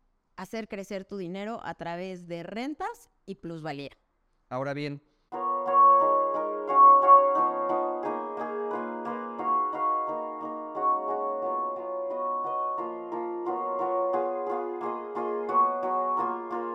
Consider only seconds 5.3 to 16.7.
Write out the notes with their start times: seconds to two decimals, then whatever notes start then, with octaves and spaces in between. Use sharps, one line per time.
5.32 B3 F4 A#4 C#5
5.66 B3 F4 A#4 C#5
6.00 G#3 D#4 A#4
6.34 G#3 D#4 A#4
6.67 C#4 F#4 C#5 F5
7.02 C#4 F#4 C#5 F5
7.35 F3 B3 D#4
7.69 F3 B3 D#4
8.03 A#3 D#4 G#4
8.37 A#3 D#4 G#4
8.71 A#3 F4 B4
9.05 A#3 F4 B4
9.38 D#4 F#4 B4 F5
9.73 D#4 F#4 B4 F5
10.07 A#3 D#4 A#4
10.41 A#3 D#4 A#4
10.75 G#3 C#4 F#4
11.08 G#3 C#4 F#4
11.42 F#3 B3 F4
11.76 F#3 B3 F4
12.10 B3 F#4 B4 D#5
12.44 B3 F#4 B4 D#5
12.77 F3 A#3 F4 A#4
13.12 F3 A#3 F4 A#4
13.45 F#3 B3 F4 A#4
13.79 F#3 B3 F4 A#4
14.13 B3 F4 G#4
14.46 B3 F4 G#4
14.81 A#3 F4 G#4 D#5
15.15 A#3 F4 G#4 D#5
15.49 F#3 B3 F#4
15.83 F#3 B3 F#4
16.17 A#3 F4 A#4
16.50 A#3 F4 A#4